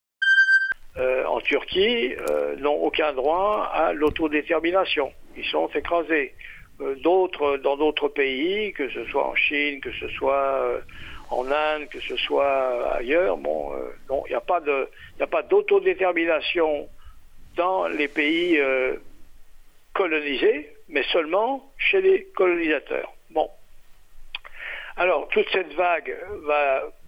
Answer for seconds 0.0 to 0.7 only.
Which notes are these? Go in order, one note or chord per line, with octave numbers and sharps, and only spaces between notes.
G6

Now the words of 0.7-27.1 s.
en Turquie, n'ont aucun droit à l'autodétermination. Ils sont écrasés. d'autres, dans d'autres pays, que ce soit en Chine, que ce soit en Inde, que ce soit ailleurs, bon, il n'y a pas d'autodétermination dans les pays colonisés, mais seulement chez les colonisateurs. Bon. Alors, toute cette vague va